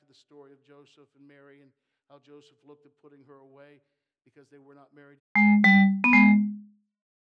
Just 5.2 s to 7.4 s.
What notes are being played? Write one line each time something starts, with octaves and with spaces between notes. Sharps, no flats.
G#3
G3
B3
G#3